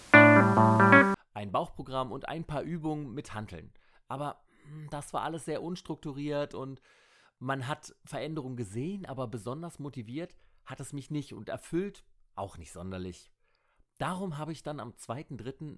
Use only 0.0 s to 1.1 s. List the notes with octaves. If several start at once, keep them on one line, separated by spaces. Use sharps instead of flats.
A2 D4
G3
A2
G3
C#4